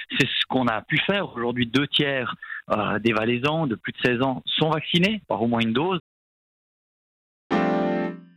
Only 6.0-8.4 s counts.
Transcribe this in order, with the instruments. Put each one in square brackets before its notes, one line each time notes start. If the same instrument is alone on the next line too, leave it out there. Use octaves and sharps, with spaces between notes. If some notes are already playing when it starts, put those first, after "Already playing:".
[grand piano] F3 G3 A3 C4 D4 F4